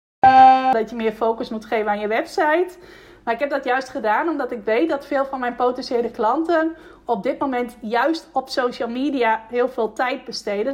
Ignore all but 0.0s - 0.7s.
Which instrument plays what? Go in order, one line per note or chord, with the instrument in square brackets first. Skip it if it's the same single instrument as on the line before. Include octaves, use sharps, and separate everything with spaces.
[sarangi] C4 [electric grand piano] G5